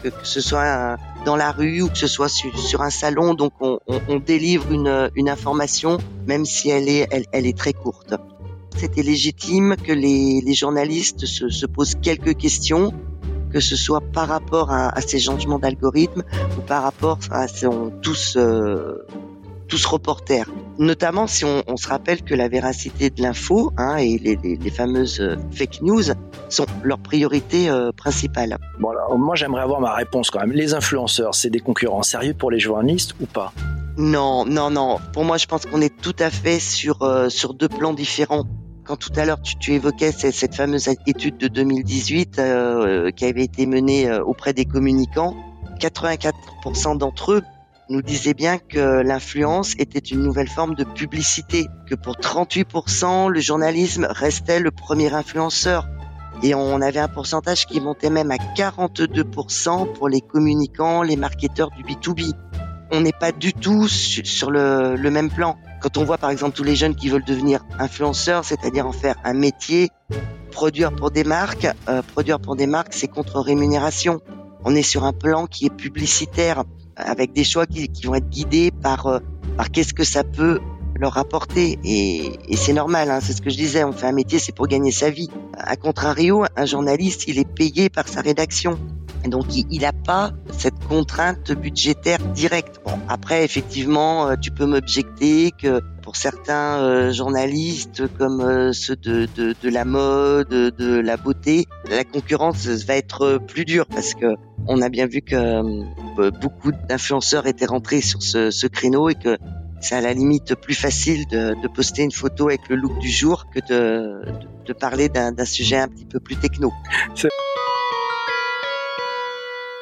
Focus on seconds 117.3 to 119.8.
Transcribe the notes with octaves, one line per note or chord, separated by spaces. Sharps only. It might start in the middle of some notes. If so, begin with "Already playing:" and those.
Already playing: C#5
C#6
B4 D#6
B5
C#6
A#4 C#6
F6
B4 G#6
C#5
B4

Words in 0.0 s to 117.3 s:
que, ce soit dans la rue ou que ce soit sur, un salon. Donc on, délivre une, information, même si elle est très courte. C'était légitime que les, journalistes se, se, posent quelques questions, que ce soit par rapport à, ces changements d'algorithme ou par rapport à sont tous euh, tous reporters. Notamment si on, se rappelle que la véracité de l'info hein, et les, fameuses euh, fake news sont leur priorité euh, principale. Bon moi j'aimerais avoir ma réponse quand même. Les influenceurs, c'est des concurrents sérieux pour les journalistes ou pas? Non, non, non. Pour moi, je pense qu'on est tout à fait sur euh, sur deux plans différents. Quand tout à l'heure tu, tu, évoquais cette, cette, fameuse étude de 2018 euh, qui avait été menée euh, auprès des communicants, 84% d'entre eux nous disait bien que l'influence était une nouvelle forme de publicité, que pour 38%, le journalisme restait le premier influenceur. Et on avait un pourcentage qui montait même à 42% pour les communicants, les marketeurs du B2B. On n'est pas du tout sur le, même plan. Quand on voit par exemple tous les jeunes qui veulent devenir influenceurs, c'est-à-dire en faire un métier, produire pour des marques, euh, produire pour des marques, c'est contre rémunération. On est sur un plan qui est publicitaire, avec des choix qui, vont être guidés par euh, par qu'est-ce que ça peut leur apporter. Et, c'est normal, hein, c'est ce que je disais, on fait un métier, c'est pour gagner sa vie. À contrario, un journaliste, il est payé par sa rédaction. Donc il n'a pas cette contrainte budgétaire directe. Bon, après, effectivement, euh, tu peux m'objecter que pour certains euh, journalistes comme euh, ceux de, de, de, la mode, de la beauté, la concurrence va être plus dure parce que on a bien vu que beaucoup d'influenceurs étaient rentrés sur ce, ce créneau et que c'est à la limite plus facile de, de, poster une photo avec le look du jour que de, de, parler d'un sujet un petit peu plus techno. C'est